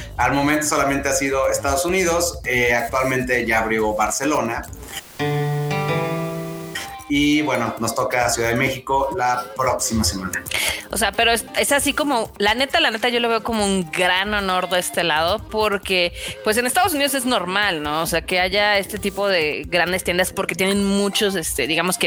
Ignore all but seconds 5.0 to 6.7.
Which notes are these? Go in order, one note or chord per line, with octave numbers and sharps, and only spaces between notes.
D3
G3
E3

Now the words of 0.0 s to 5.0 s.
al momento solamente ha sido Estados Unidos, eh, actualmente ya abrió Barcelona.